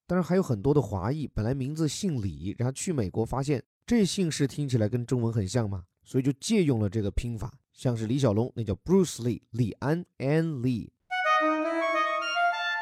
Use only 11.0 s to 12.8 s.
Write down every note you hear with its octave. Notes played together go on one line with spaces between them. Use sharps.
F#5
D#5
D#4
E4
C#6
D#5
C#6
F6
F5
A5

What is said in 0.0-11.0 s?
当然还有很多的华裔，本来名字姓李，然后去美国发现这姓氏听起来跟中文很像嘛，所以就借用了这个拼法。像是李小龙，那叫 Bruce Lee，李安 An Lee。